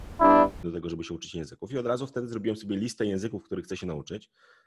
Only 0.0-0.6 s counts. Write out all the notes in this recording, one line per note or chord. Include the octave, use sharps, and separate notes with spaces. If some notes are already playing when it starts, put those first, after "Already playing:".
G3 B3 D4 E4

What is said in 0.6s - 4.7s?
do tego, żeby się uczyć języków. I od razu wtedy zrobiłem sobie listę języków, których chcę się nauczyć.